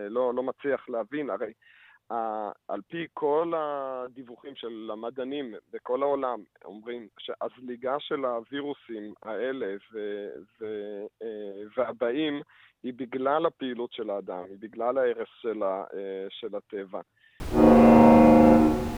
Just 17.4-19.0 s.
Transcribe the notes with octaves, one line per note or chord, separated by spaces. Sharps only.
D#2 G#2 B2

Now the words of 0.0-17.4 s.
לא, לא מצליח להבין. הרי על פי כל הדיווחים של המדענים בכל העולם, אומרים שהזליגה של הווירוסים האלה ו, ו, והבאים היא בגלל הפעילות של האדם, היא בגלל ההרס של, של הטבע.